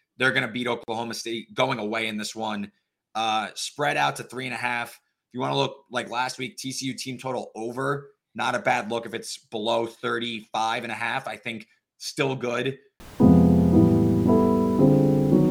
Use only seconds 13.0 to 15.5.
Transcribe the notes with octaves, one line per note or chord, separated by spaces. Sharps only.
F2 C3 F3 G#3 B3
A2 E3 G3 B3
G3 B3 E4 A4
D3 G3 C4 F4 G#4
D#3 F#3 B3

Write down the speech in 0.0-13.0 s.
they're going to beat Oklahoma State going away in this one. Uh, spread out to three and a half. If you want to look like last week, TCU team total over, not a bad look if it's below 35 and a half. I think still good.